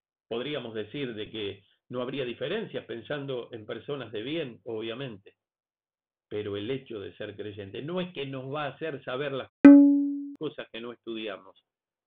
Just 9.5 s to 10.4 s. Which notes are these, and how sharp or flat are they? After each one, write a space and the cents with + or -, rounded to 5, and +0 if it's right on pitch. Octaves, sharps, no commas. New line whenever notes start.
C#4 +40